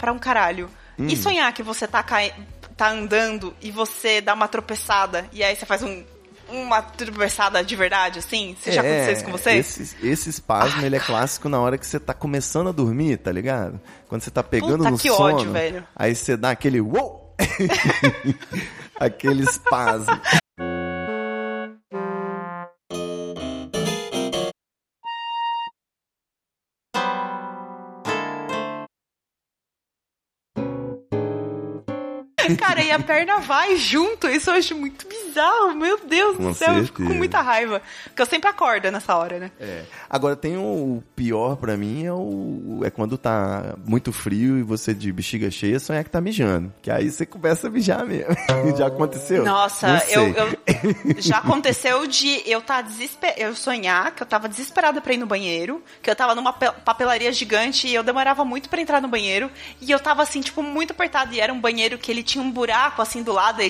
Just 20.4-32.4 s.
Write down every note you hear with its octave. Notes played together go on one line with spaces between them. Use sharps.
F2 C#5 F#5
A3
F3 G3
F2 D#5
D#2 C3
A1 D2 G3 A4 D5
G#4 A#4 B4 F5 G#5 A5
C3 F3 G3 C4 A#4 C5
D#3 F3 F#3 A#3 C#4 F4
A#5
F#3 G3 B3 C5 F#5
D3 G#3 A#3 E4 A4
A3 C5
D2 B2 C4 C#4 B4
A2 D#3 E3 D4 D#4 G#4
C4 D4 C#5